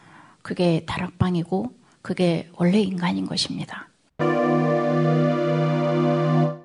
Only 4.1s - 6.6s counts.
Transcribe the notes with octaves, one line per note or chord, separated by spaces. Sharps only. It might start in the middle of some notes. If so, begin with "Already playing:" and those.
D#3 B3 F4 D5